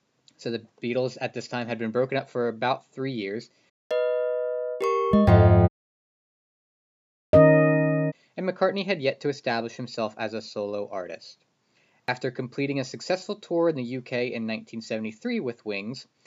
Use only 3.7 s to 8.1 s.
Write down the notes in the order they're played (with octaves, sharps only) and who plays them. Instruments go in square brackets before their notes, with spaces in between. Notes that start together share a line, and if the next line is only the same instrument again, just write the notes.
[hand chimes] B4 D#5
G4 A#4 C#6
[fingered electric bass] G#3 [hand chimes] D#5
[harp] F2 [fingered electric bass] G#2 [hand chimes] E5 F#5 G5
[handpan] D#3 C#4 A#4 D#5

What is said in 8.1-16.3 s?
and McCartney had yet to establish himself as a solo artist. After completing a successful tour in the UK in 1973 with Wings,